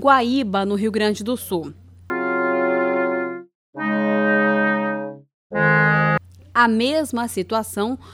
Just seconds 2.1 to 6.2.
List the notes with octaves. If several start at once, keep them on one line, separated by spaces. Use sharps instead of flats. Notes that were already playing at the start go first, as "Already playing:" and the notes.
Already playing: C#3 F#3 C4 F4
C#3 G#3 D#4
F2 D#3 G#3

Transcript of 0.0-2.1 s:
Guaíba, no Rio Grande do Sul.